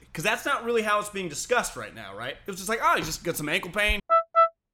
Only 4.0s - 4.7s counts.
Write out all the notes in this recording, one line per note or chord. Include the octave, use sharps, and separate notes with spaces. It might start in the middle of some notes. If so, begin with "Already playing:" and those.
E5
E5